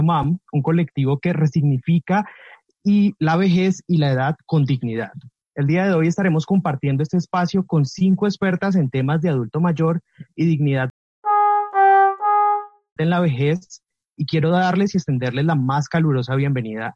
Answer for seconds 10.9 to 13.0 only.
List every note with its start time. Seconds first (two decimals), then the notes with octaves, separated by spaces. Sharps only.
11.26 G#4
11.74 G4
12.21 G#4